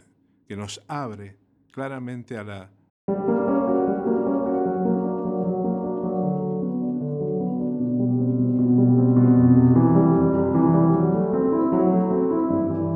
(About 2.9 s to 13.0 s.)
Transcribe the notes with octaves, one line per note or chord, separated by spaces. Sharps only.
G3
A#3
C#4
F#4
G3
A#3
C#4
F#4
F#3
A#3
D4
F#3
F#3
A#3
D4
F#3
D3
F#3
B3
D4
D3
F#3
B3
D4
B2
G3
C4
B2
B2
G3
C4
B2
F2
C3
E3
G3
F2
C3
E3
G3
F#3
A3
C4
E4
F#3
A3
C4
E4
G2
E3